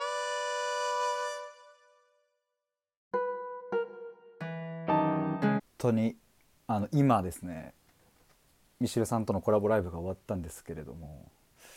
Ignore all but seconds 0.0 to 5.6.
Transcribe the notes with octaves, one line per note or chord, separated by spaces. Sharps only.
B4 D5
B4
A#4
E3
F#2 D#3 D#4 G4 A5
C#3 G#3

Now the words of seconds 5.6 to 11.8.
当にあの今ですねミシルさんとのコラボライブが終わったんですけれども